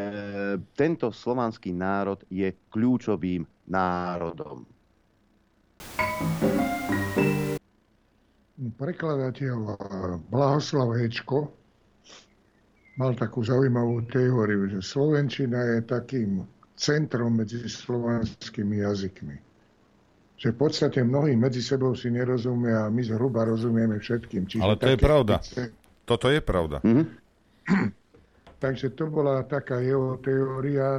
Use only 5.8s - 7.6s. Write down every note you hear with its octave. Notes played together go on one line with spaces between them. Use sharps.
D#5 B5 C#7
A1
A#1 G3 C#5
C4 F5
G2 A#6
D3 G3 A#4 E7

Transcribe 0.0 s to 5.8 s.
tento slovanský národ je kľúčovým národom